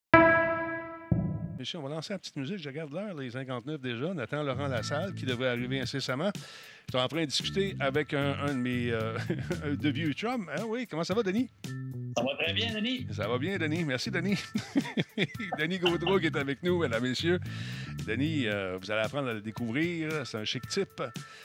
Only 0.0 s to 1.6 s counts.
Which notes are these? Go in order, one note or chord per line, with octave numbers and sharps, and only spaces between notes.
E4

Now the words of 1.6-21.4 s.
messieurs. On va lancer la petite musique. Je regarde l'heure, les 59 déjà. On attend Laurent Lassalle qui devrait arriver incessamment. Je suis en train de discuter avec un, un de mes euh, de vieux chums. Hein, oui, comment ça va, Denis? Ça va très bien, Denis. Ça va bien, Denis. Merci, Denis. Denis Gaudreau qui est avec nous, mesdames et messieurs. Denis, euh, vous allez apprendre à le découvrir. C'est un chic type.